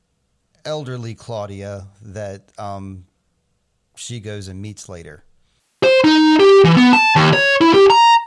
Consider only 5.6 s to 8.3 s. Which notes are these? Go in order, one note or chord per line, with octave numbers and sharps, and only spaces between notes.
C5
D#4
G4
E3
B3
A5
D#2
C#5
E4
G4
A#5